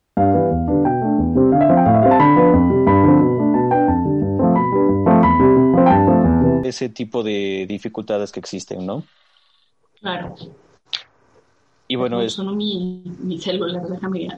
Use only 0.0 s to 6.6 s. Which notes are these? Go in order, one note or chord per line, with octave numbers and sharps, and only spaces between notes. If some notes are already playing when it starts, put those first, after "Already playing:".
G2 F5
E3 G3 B3
E2
D3 G3 B3 D4
B2 G5
A3 D4
E2
C3 G3 C4
D3 F5
E5
F3 C4 F5
G5
A2 F5
E5
G3 C4 F5
A5
D3 B5
F3 B3 D4
F2
C3 G3
G2 B5
D3 F3 C4
B2
A3 D4
B2 A5
B3 D4 G5
F2 A5
D3 G3
G2
F3 A3 C4
B2 B5
G3 B3 D4
G2
F3 A3 C4
E2 B5
C3 G3
C3
F3 C4
G5
G2 A5
F3 A3 C4
E2
C3 E3 B3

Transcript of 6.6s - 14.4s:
ese tipo de dificultades que existen no claro y bueno, es... Sonó mi, mi celular, déjame